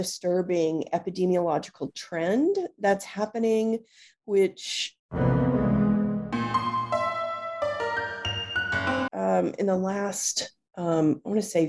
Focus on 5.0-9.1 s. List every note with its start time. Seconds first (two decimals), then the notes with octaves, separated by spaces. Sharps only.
5.13 A#1 F2 C3 E3 A#3 B3
5.51 C2 E3 G#3
6.33 A#2
6.54 C6
6.92 E5
7.62 D5
7.80 A#4
7.97 G6
8.25 F7
8.56 F#6
8.72 F#1
8.87 C4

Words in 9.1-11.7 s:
um, in the last, um, I want to say